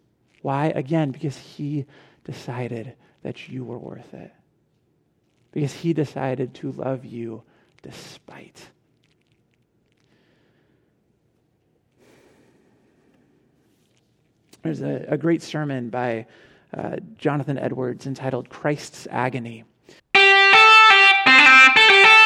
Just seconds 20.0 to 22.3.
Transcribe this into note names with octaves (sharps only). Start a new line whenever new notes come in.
G4
A4
G4
C4
D4
C4
A4
G4
A4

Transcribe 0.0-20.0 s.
Why? Again, because he decided that you were worth it. Because he decided to love you despite. There's a, a great sermon by uh, Jonathan Edwards entitled Christ's Agony.